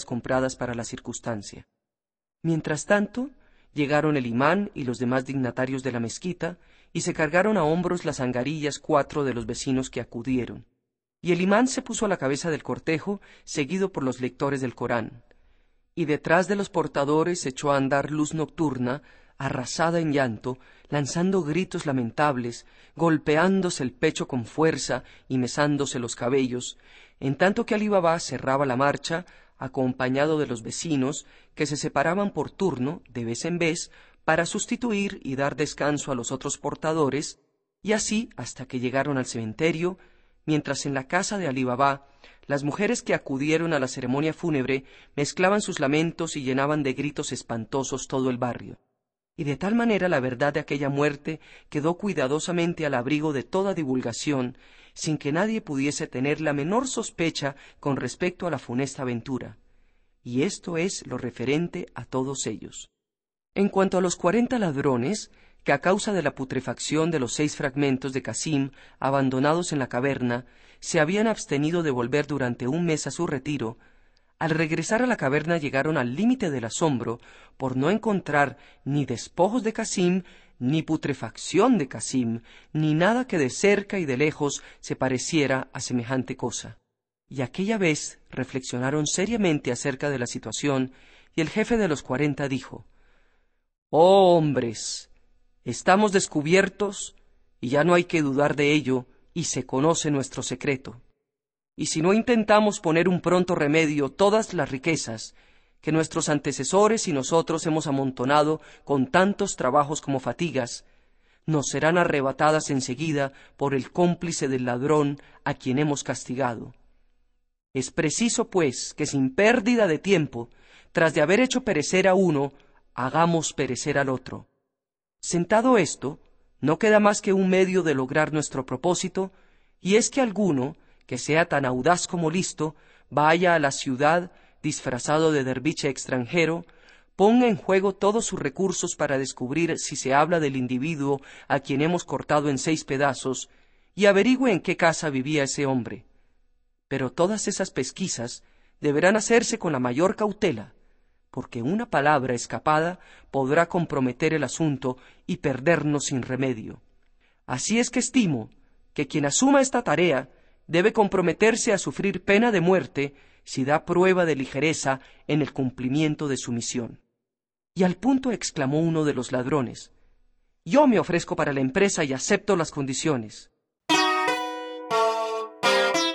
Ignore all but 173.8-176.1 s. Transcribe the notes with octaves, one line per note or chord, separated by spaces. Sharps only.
D#4 F#4
B4
A3
G3 A#3 C4
E4